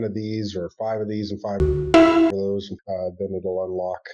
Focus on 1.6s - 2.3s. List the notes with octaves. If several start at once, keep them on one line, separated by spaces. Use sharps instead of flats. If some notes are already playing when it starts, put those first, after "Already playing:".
Already playing: D2 D3 F#4
E4 E5